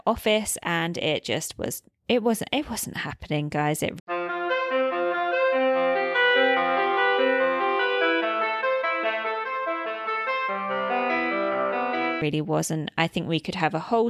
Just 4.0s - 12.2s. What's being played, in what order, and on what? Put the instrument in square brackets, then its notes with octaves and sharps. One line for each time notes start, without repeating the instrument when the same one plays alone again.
[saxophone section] F3
F4
C5
C4
F3
F4
C5
C4
F3
G4
B4
C4
F3
G4
B4
C4
F3
G4
B4
E4
A3
A4
C5
E4
A3
A4
C5
E4
A3
A4
C5
G3
C3
B3
E4
G3
C3
B3
E4